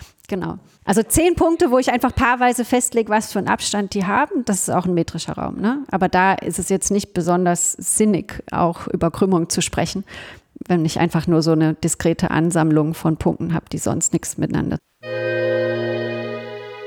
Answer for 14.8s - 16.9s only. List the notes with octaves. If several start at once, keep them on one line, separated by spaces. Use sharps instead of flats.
A#2 G#4 B4 C5 D#5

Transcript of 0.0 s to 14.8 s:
Genau. Also zehn Punkte, wo ich einfach paarweise festlege, was für einen Abstand die haben. Das ist auch ein metrischer Raum. Ne? Aber da ist es jetzt nicht besonders sinnig, auch über Krümmung zu sprechen, wenn ich einfach nur so eine diskrete Ansammlung von Punkten habe, die sonst nichts miteinander